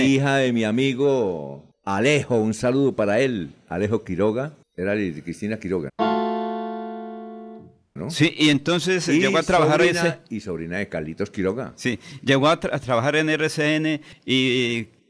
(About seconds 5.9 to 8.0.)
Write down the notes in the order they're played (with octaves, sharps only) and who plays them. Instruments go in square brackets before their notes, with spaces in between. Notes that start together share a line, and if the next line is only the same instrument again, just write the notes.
[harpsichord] A3 F4 F#4 F5